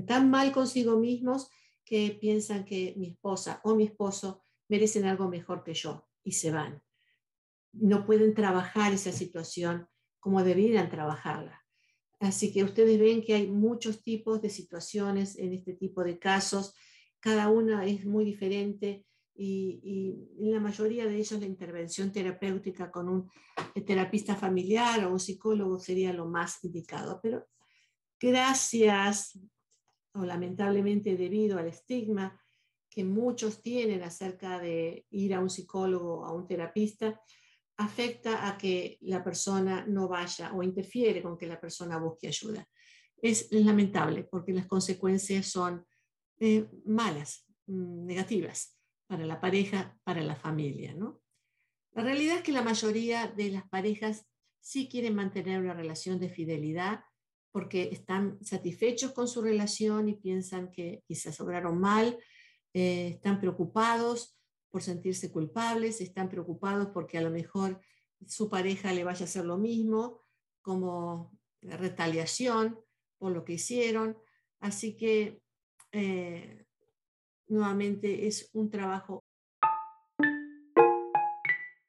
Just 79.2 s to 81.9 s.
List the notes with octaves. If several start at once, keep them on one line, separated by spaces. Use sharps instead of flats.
A5 D#6
D4 A6
F4 A#4 G#5
G#5
B6 C#7